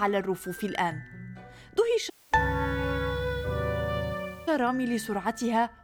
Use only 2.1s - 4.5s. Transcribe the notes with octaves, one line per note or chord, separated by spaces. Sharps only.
C#2 G2 D#3 C#4 B4 A5
D#2 A2 C3 F#3 D5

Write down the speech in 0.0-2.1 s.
على الرفوف الآن. دهش